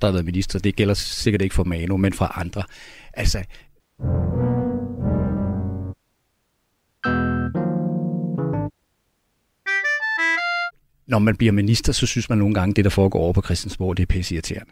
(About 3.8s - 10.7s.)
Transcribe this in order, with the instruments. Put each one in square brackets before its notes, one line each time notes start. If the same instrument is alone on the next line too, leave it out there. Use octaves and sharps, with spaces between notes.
[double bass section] F1 B1 F2 A#2 D3 G3
B2 F#3 A#3 B3
G2
F1 A#1 D#2 G3 G#3
F#2
[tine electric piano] E2 B2 G#3 B3 E6 G6
D#3 F3 F#3 A#3
C#3 E3
G#1 D4
[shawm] G4
D5
A5
E4
F5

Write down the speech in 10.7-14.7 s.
når man bliver minister, så synes man nogle gange, det der foregår over på Christiansborg, det er pisse irriterende.